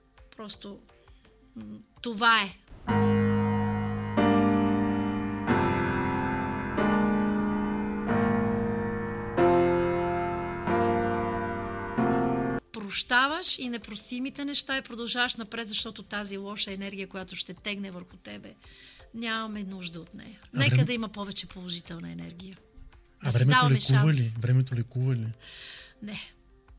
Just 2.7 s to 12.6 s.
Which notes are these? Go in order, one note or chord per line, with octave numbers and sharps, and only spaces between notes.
G#1 G#2 D#3
G#2 G3 A#3 D4
G1 F2 C3 G3
D#2 D3 G#3 D4
A#1 G#2 D#3 A#3
F2 C3 F3 C4 F4
G2 F3 A#3
D2 C3 F3 A#3